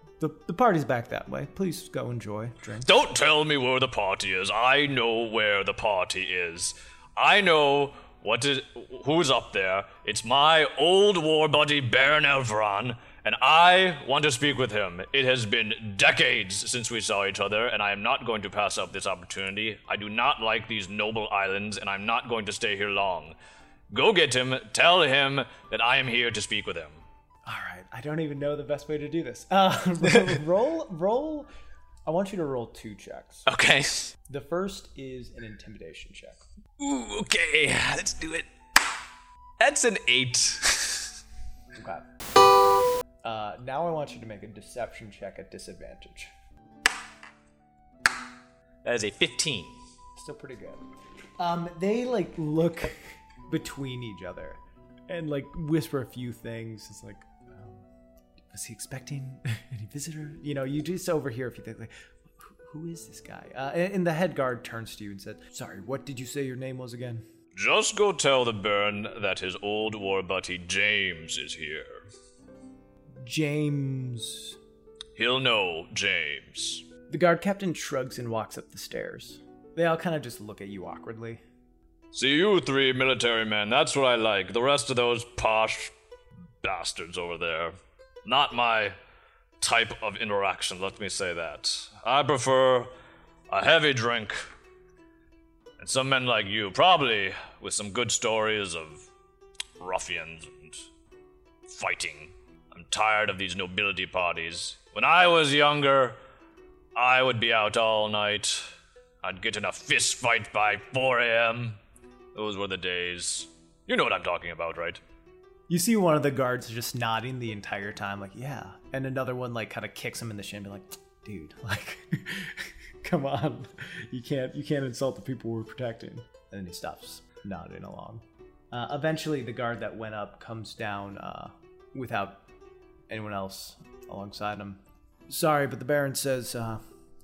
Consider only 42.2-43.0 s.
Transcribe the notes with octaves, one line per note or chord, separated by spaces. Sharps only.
G4 B4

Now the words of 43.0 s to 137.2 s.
Uh, now I want you to make a deception check at disadvantage. That is a 15. Still pretty good. Um, they like look between each other and like whisper a few things. It's like, was he expecting any visitor? You know, you just overhear if you think like, "Who- is this guy? Uh, and, and the head guard turns to you and said, "Sorry, what did you say your name was again?" Just go tell the Baron that his old war buddy James is here. James. He'll know James. The guard captain shrugs and walks up the stairs. They all kind of just look at you awkwardly. See you three military men, that's what I like. The rest of those posh bastards over there. Not my type of interaction, let me say that. I prefer a heavy drink. And some men like you, probably with some good stories of ruffians and fighting. I'm tired of these nobility parties. When I was younger, I would be out all night. I'd get in a fist fight by 4 a.m. Those were the days. You know what I'm talking about, right? You see one of the guards just nodding the entire time, like, yeah. And another one, like, kind of kicks him in the shin, be like, dude, like, come on. You can't, you can't insult the people we're protecting. And then he stops nodding along. Uh, eventually, the guard that went up comes down uh, without anyone else alongside him. Sorry, but the Baron says uh,